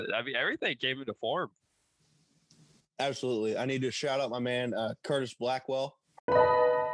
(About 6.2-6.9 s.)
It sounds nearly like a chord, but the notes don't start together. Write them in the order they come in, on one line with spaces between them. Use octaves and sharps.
B4 B5 D#5 A5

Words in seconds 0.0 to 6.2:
I mean, everything came into form. Absolutely. I need to shout out my man, uh, Curtis Blackwell,